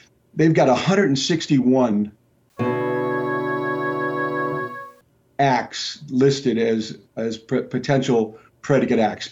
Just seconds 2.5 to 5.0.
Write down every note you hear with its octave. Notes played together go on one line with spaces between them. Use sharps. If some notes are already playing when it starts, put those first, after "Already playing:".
B2 D3 B3 E4 C#5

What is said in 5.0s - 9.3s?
acts listed as as potential predicate acts.